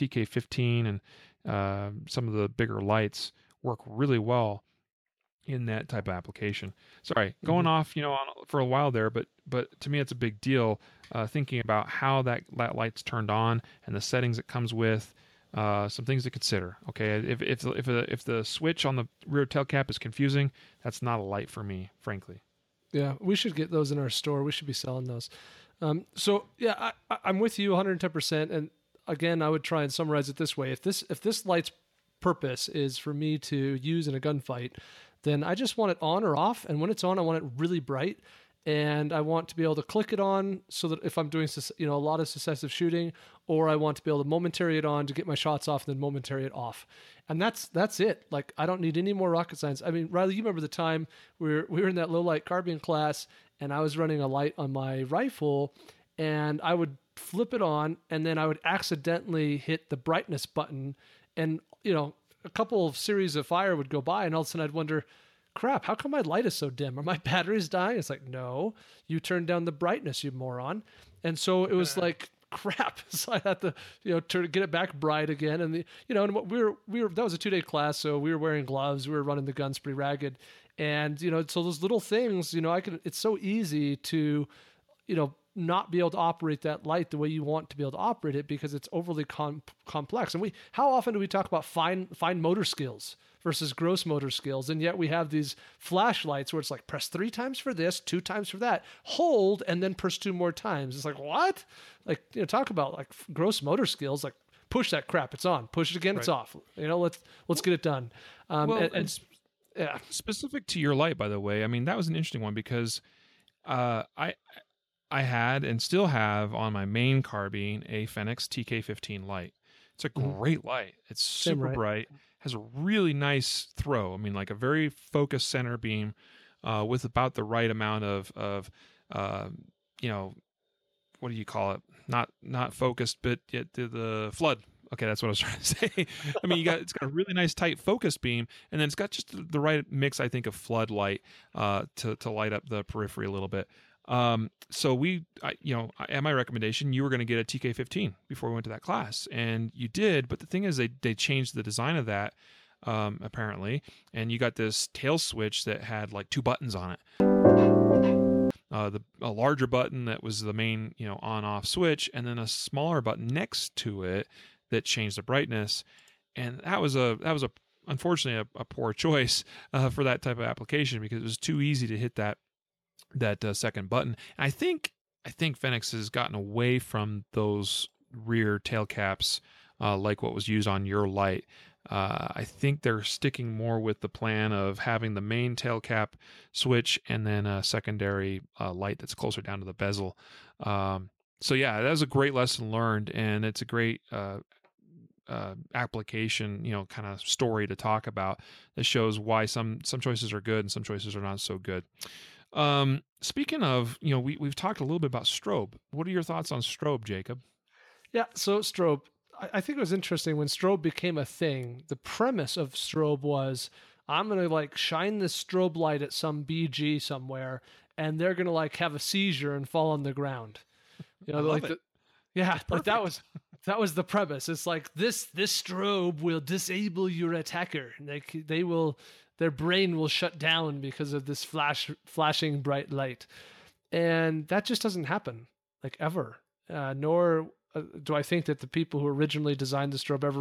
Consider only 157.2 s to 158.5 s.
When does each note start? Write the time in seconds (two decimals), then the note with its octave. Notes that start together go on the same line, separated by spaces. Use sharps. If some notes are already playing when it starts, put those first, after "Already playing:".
Already playing: G3 B3 D4
157.44 A2 G3 D4 F#4 C5
157.91 G3 C4 G4 C5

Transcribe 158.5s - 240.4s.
Uh, the a larger button that was the main you know on off switch, and then a smaller button next to it that changed the brightness. And that was a that was a unfortunately a, a poor choice uh, for that type of application because it was too easy to hit that that uh, second button. I think I think Fenix has gotten away from those rear tail caps uh, like what was used on your light. Uh, I think they're sticking more with the plan of having the main tail cap switch and then a secondary uh, light that's closer down to the bezel. Um, so yeah, that was a great lesson learned, and it's a great uh, uh, application, you know, kind of story to talk about that shows why some some choices are good and some choices are not so good. Um, speaking of, you know, we we've talked a little bit about strobe. What are your thoughts on strobe, Jacob? Yeah, so strobe. I, I think it was interesting when strobe became a thing. The premise of strobe was I'm gonna like shine this strobe light at some BG somewhere, and they're gonna like have a seizure and fall on the ground. You know, like the, yeah, like that was that was the premise. It's like this this strobe will disable your attacker. Like they will their brain will shut down because of this flash flashing bright light. And that just doesn't happen like ever. Uh, nor uh, do I think that the people who originally designed the strobe ever